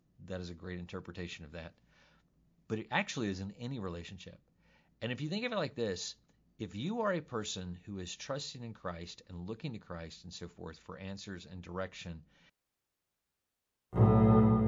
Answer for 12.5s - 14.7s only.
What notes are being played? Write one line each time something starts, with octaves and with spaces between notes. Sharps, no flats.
B1 A2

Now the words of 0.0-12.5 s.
that is a great interpretation of that. But it actually is in any relationship. And if you think of it like this, if you are a person who is trusting in Christ and looking to Christ and so forth for answers and direction,